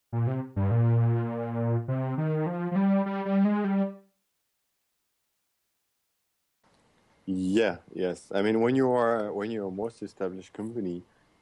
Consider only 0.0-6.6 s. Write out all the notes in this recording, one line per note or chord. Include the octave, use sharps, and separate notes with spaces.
A#2
C3
G2
A#2
C3
D#3
F3
F3
G3
G3
G3
G#3
G3